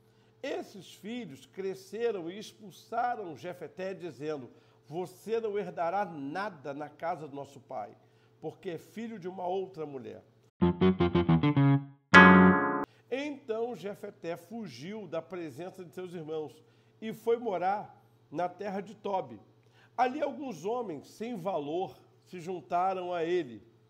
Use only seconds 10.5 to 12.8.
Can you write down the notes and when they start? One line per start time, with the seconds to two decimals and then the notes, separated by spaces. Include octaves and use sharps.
10.62 F2 F3
10.81 F#2 F#3
11.00 F2 F3
11.15 F2 F3
11.29 E2 E3
11.43 D3
11.57 C#3
12.13 F#2 D3 F3 F#3 G#3 C#4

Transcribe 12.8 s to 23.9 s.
Então Jefeté fugiu da presença de seus irmãos e foi morar na terra de Tobi. Ali alguns homens sem valor se juntaram a ele